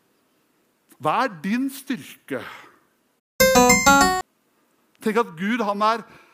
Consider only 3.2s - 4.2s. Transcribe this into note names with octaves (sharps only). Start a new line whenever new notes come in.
C5
B3
C6
C#4
F#4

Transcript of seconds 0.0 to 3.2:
Hva er din styrke?